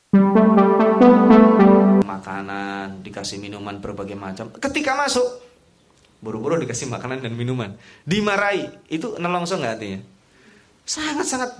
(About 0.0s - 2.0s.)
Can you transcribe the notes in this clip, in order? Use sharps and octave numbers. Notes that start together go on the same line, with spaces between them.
G3
A3
G3
A3
B3
A3
G3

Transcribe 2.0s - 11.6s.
makanan, dikasih minuman berbagai macam. Ketika masuk, buru-buru dikasih makanan dan minuman, dimarahi, itu nelongso nggak artinya? Sangat-sangat